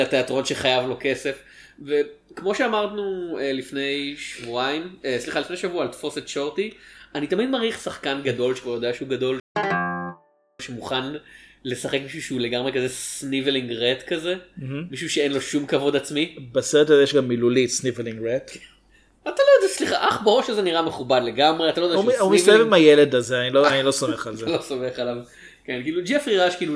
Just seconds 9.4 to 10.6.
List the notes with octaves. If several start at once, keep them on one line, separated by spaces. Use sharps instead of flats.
G#3
G3
F2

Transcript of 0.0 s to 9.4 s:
לתיאטרון שחייב לו כסף. וכמו שאמרנו אה, לפני שבועיים, אה, סליחה לפני שבוע על תפוס את שורטי, אני תמיד מעריך שחקן גדול שכבר יודע שהוא גדול